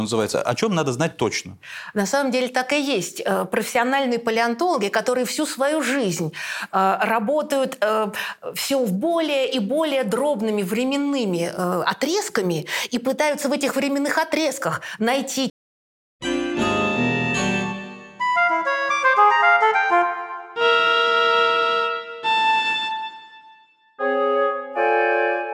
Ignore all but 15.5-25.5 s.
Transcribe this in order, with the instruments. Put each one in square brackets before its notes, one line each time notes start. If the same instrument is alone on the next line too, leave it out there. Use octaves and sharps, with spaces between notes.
[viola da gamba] C4 D4 F4 [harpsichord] G5 B5
[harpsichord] D#2 G#3 G#4 [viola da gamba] G#2 [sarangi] A5
[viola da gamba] E2 B2 A#4
[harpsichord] G3 F#4 G4
[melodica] B5
F5
E4
C#5
D6
C5
G#4
A#5
F5
A4
G5
F4
[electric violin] A#4 E5
A5
[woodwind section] C4 G#4 C#5
F4 A4 C#5 D5 G5 G#5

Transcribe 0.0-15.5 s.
называется, о чем надо знать точно? На самом деле так и есть. Э, профессиональные палеонтологи, которые всю свою жизнь работают э, все в более и более дробными временными э, отрезками и пытаются в этих временных отрезках найти